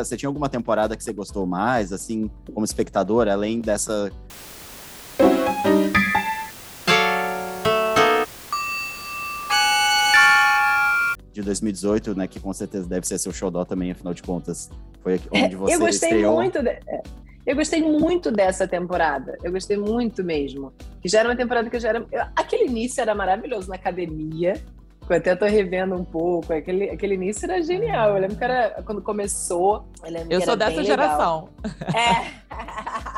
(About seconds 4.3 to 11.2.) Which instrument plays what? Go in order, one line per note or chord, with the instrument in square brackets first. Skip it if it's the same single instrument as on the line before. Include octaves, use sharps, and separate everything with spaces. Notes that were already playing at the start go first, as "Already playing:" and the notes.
[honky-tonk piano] C4 C#4 E4 F#4
G#5
G3 D4 D#4
D#6 G#6 A6 B6 C7 D7
A5
[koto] F#3 A4 C#5 D5 F5 A5
A3 E5
A#3 B3 D#4 A4
[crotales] D6
[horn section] G#5 [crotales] D6 [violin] F#6 C#7
[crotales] C#6 F6 D7 [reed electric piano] A6